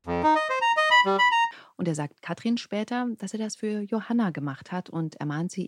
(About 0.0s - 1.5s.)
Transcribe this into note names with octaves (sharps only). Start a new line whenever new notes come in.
F2
D#4
D#5
C5
A#5
D#5
B5
G3
B5
A#5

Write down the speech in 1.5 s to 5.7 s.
Und er sagt Katrin später, dass er das für Johanna gemacht hat und ermahnt sie,